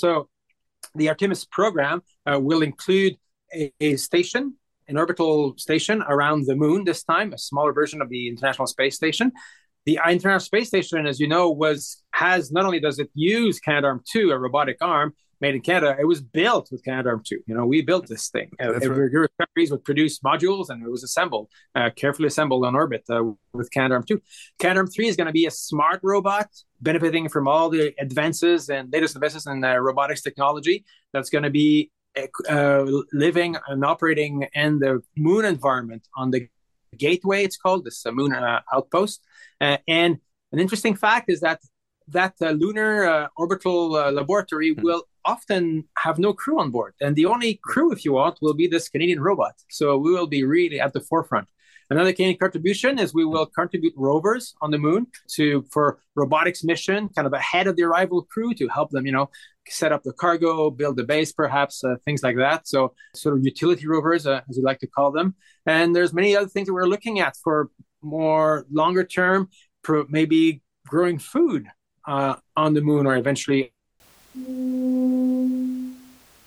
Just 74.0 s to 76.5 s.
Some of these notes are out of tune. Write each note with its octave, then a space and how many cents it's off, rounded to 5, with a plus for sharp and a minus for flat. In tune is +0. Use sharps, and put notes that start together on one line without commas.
C4 -45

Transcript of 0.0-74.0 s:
So the Artemis program uh, will include a, a, station, an orbital station around the moon. This time, a smaller version of the International Space Station. The International Space Station, as you know, was has not only does it use Canadarm2, a robotic arm, made in Canada. It was built with Canadarm2. You know, we built this thing. That's uh, right. countries would produce modules, and it was assembled, uh, carefully assembled on orbit uh, with Canadarm2. Canadarm3 is going to be a smart robot benefiting from all the advances and latest advances in uh, robotics technology. That's going to be uh, living and operating in the moon environment on the gateway. It's called this uh, moon uh, outpost. and an interesting fact is that that uh, lunar uh, orbital uh, laboratory mm-hmm. will often have no crew on board. And the only crew, if you want, will be this Canadian robot. So we will be really at the forefront. Another Canadian contribution is we will contribute rovers on the moon to for robotics mission, kind of ahead of the arrival crew to help them, you know, set up the cargo, build the base, perhaps uh, things like that. So sort of utility rovers, uh, as we like to call them. And there's many other things that we're looking at for more longer term, maybe growing food uh, on the moon or eventually